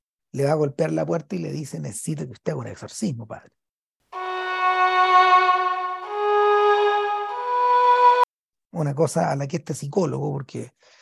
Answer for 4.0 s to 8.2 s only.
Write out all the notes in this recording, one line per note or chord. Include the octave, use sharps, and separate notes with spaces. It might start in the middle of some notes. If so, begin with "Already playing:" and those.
F#4
G#4
B4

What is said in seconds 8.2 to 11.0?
Una cosa a la que este psicólogo, porque